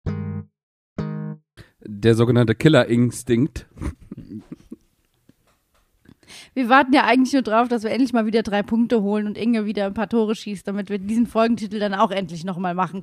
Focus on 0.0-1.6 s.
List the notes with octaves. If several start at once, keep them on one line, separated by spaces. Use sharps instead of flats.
G2 D#3 G#3
D#3 G#3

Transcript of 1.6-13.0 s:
Der sogenannte Killerinstinkt. Wir warten ja eigentlich nur drauf, dass wir endlich mal wieder drei Punkte holen und Inge wieder ein paar Tore schießt, damit wir diesen Folgentitel dann auch endlich nochmal machen